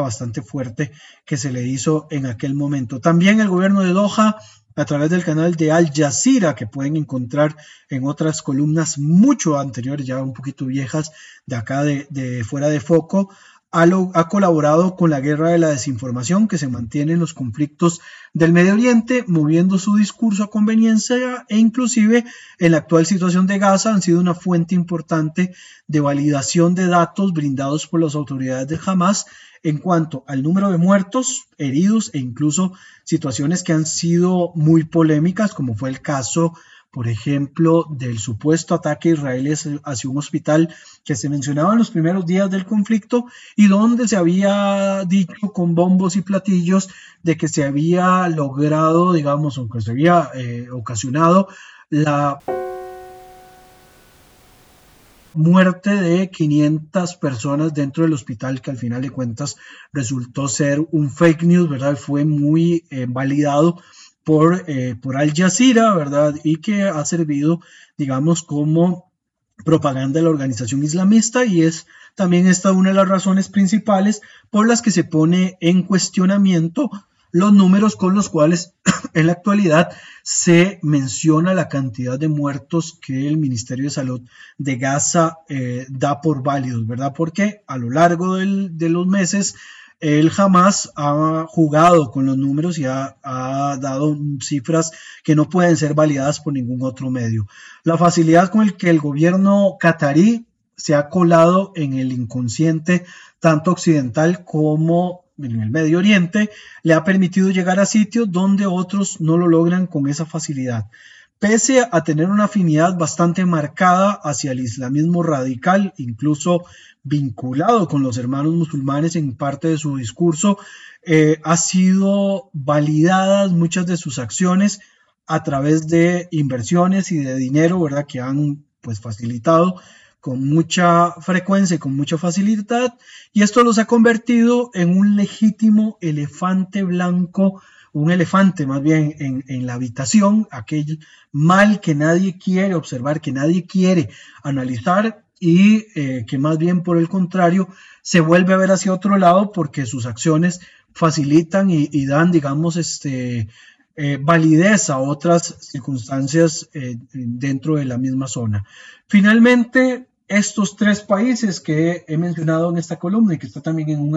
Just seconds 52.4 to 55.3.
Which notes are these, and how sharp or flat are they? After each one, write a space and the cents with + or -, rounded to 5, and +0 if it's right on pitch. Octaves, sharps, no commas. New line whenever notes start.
F#4 +0 C5 +0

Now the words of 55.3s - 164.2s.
muerte de 500 personas dentro del hospital, que al final de cuentas resultó ser un fake news, ¿verdad? Fue muy eh, validado por, eh, por Al Jazeera, ¿verdad? Y que ha servido, digamos, como propaganda de la organización islamista y es también esta una de las razones principales por las que se pone en cuestionamiento los números con los cuales en la actualidad se menciona la cantidad de muertos que el Ministerio de Salud de Gaza eh, da por válidos, ¿verdad? Porque a lo largo de los meses él jamás ha jugado con los números y ha, dado cifras que no pueden ser validadas por ningún otro medio. La facilidad con el que el gobierno catarí se ha colado en el inconsciente tanto occidental como en el Medio Oriente le ha permitido llegar a sitios donde otros no lo logran con esa facilidad. Pese a tener una afinidad bastante marcada hacia el islamismo radical, incluso vinculado con los hermanos musulmanes en parte de su discurso, eh, ha sido validadas muchas de sus acciones a través de inversiones y de dinero, ¿verdad? Que han pues facilitado con mucha frecuencia y con mucha facilidad, y esto los ha convertido en un legítimo elefante blanco, un elefante más bien en, en, la habitación, aquel mal que nadie quiere observar, que nadie quiere analizar y eh, que más bien por el contrario se vuelve a ver hacia otro lado porque sus acciones facilitan y, dan, digamos, este, eh, validez a otras circunstancias eh, dentro de la misma zona. Finalmente, estos tres países que he mencionado en esta columna y que está también en un